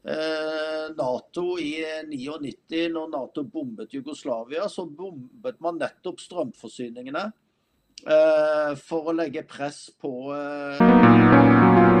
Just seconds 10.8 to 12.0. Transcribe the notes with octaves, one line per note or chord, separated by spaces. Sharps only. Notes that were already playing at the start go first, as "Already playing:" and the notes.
Already playing: F#3 A#3 D#4
B3
A#2
A#2 C#4
F#3
F4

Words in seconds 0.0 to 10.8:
Nato i 99, når Nato bombet Jugoslavia, så bombet man nettopp strømforsyningene. For å legge press på,